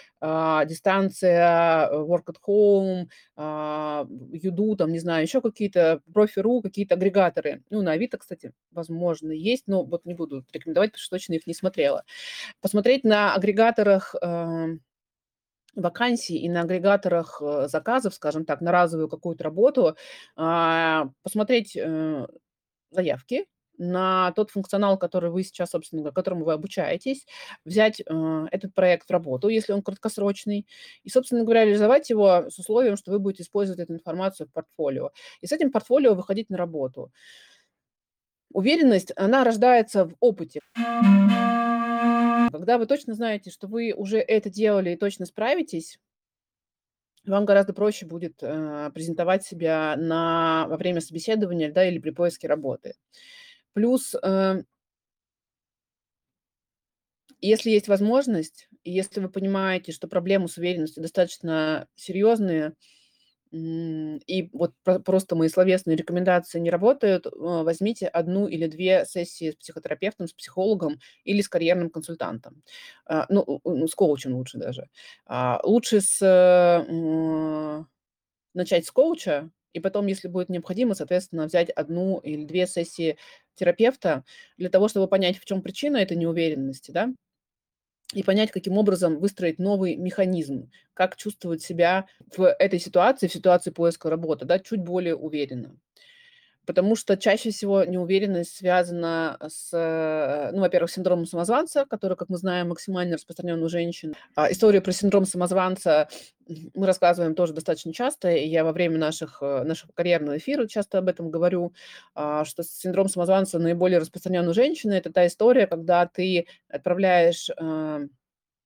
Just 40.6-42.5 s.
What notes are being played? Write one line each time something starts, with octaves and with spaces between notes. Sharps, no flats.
A#3
G3
A#3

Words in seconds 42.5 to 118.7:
Когда вы точно знаете, что вы уже это делали и точно справитесь, вам гораздо проще будет э, презентовать себя на, во время собеседования да, или при поиске работы. Плюс э, если есть возможность, если вы понимаете, что проблемы с уверенностью достаточно серьезные, и вот просто мои словесные рекомендации не работают, а, возьмите одну или две сессии с психотерапевтом, с психологом или с карьерным консультантом. А, ну, ну с коучем лучше даже. А, лучше с начать с коуча, и потом, если будет необходимо, соответственно, взять одну или две сессии терапевта для того, чтобы понять, в чем причина этой неуверенности, да, и понять, каким образом выстроить новый механизм, как чувствовать себя в этой ситуации, в ситуации поиска работы, да, чуть более уверенно. Потому что чаще всего неуверенность связана с, э, ну, во-первых, синдромом самозванца, который, как мы знаем, максимально распространен у женщин. А историю про синдром самозванца мы рассказываем тоже достаточно часто, и я во время наших, э, нашего карьерного эфира часто об этом говорю, а, что синдром самозванца наиболее распространен у женщины. Это та история, когда ты отправляешь э,